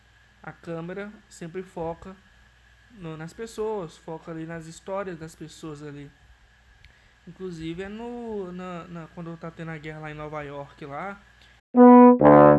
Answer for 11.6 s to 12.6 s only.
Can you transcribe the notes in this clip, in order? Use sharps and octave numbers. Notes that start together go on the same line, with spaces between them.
B3
D2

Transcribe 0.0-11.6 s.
A câmera sempre foca no, nas pessoas, foca ali nas histórias das pessoas ali. Inclusive é no. Na, na, quando tá tendo a guerra lá em Nova York lá,